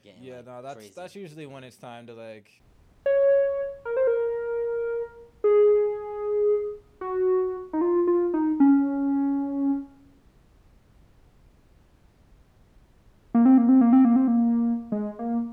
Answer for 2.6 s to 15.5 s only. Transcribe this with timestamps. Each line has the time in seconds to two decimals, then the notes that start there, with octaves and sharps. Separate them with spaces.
3.06 C#5
3.85 A#4
3.97 C5
4.07 A#4
5.44 G#4
7.01 F#4
7.73 D#4
7.81 F4
8.07 F4
8.34 D#4
8.60 C#4
13.34 A#3
13.46 C4
13.58 A#3
13.69 C4
13.81 A#3
13.93 C4
14.05 A#3
14.16 C4
14.28 A#3
14.92 G#3
15.19 A#3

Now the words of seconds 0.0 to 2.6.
getting, Yeah, like, no, that's crazy. that's usually when it's time to like,